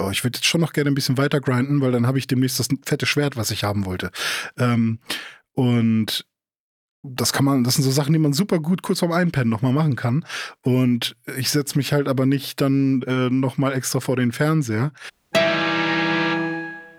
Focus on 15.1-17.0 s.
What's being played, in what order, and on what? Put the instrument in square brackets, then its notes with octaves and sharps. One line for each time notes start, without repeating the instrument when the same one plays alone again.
[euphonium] E3 [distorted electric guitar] G3 D#4 [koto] E5 [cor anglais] G#5